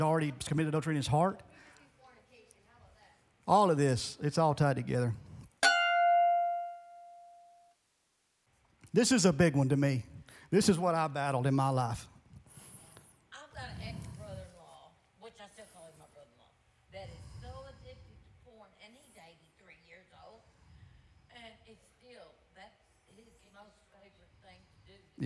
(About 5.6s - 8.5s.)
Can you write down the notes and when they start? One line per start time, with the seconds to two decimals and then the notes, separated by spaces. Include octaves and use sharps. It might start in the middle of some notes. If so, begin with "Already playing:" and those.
5.63 F5 F#6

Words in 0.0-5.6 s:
already committed adultery in his heart. All of this, it's all tied together.